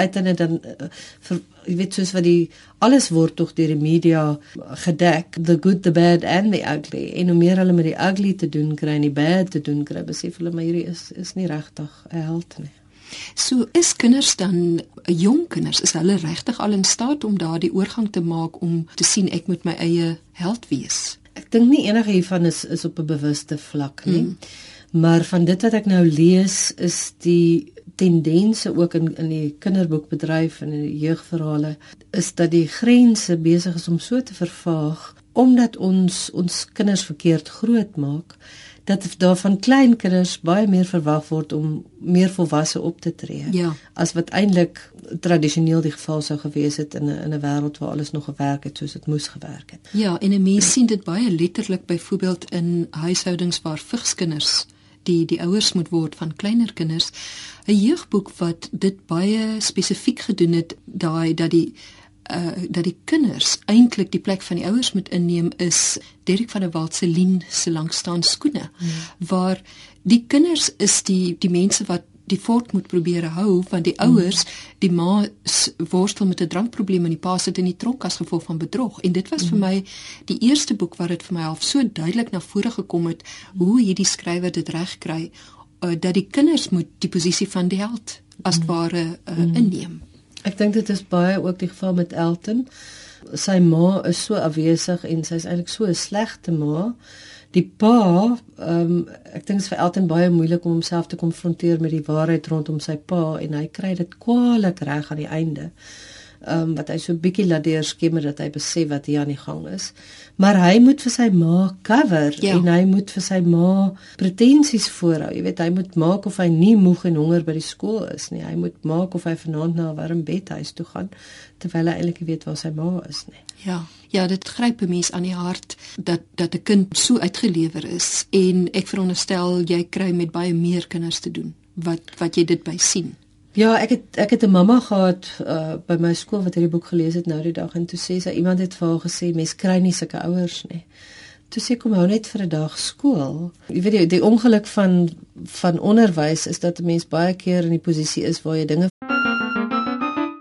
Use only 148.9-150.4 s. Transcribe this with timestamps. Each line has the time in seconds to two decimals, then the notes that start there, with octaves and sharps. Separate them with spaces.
149.02 C4
149.09 B3 C#4 F6
149.25 A#3 C4
149.40 A3 B3
149.56 G#3 A#3
149.71 A#3 C4 E6
149.86 B3 C#4
150.01 C4 D4 D#6
150.17 D4 E4